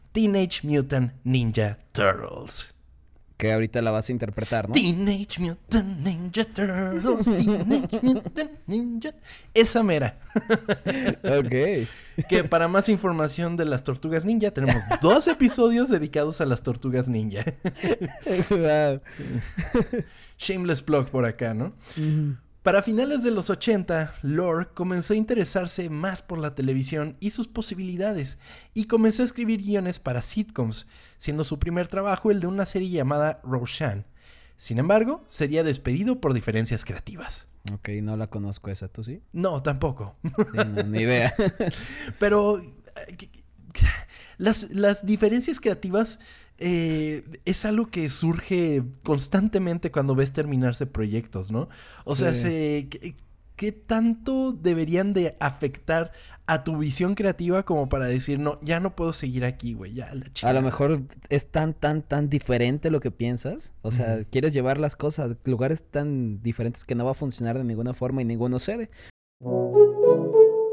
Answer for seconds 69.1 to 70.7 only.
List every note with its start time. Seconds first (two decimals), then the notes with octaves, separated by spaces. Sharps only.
69.43 B2 F#3
69.74 G#4
70.03 C#3 E3 G#3 B4
70.34 A4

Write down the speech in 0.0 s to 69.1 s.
Teenage Mutant Ninja Turtles que ahorita la vas a interpretar, ¿no? Teenage Mutant Ninja Turtles, Teenage Mutant Ninja... Esa mera. ok. Que para más información de las tortugas ninja, tenemos dos episodios dedicados a las tortugas ninja. Shameless blog por acá, ¿no? Para finales de los 80, Lore comenzó a interesarse más por la televisión y sus posibilidades, y comenzó a escribir guiones para sitcoms, siendo su primer trabajo el de una serie llamada Roshan. Sin embargo, sería despedido por diferencias creativas. Ok, no la conozco esa, ¿tú sí? No, tampoco. ni idea. Pero eh, las, las diferencias creativas eh, es algo que surge constantemente cuando ves terminarse proyectos, ¿no? O sea, ¿qué, tanto deberían de afectar a tu visión creativa como para decir, no, ya no puedo seguir aquí, güey, ya la A lo mejor es tan, tan, tan diferente lo que piensas. O sea, quieres llevar las cosas a lugares tan diferentes que no va a funcionar de ninguna forma y ninguno cede.